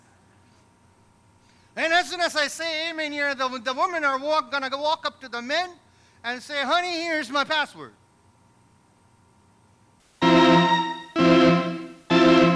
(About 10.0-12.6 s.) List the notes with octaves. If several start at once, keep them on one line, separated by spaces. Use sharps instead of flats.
F3 C4 E4 A#5
F3 C4 E4
F3 C4 E4 A5